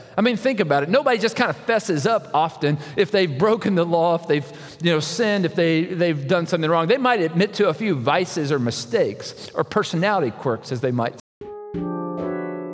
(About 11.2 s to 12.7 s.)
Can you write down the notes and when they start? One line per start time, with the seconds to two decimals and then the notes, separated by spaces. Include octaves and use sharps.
11.41 G#4
11.74 F3 D4 G4 G#4
12.17 D4 F#4 B4 C#5 E5